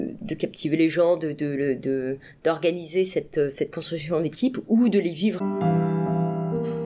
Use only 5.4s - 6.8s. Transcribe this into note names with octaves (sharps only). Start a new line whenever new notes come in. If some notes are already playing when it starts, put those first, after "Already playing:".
Already playing: G3 D4 E5
E3 F5
E3 E5
A#3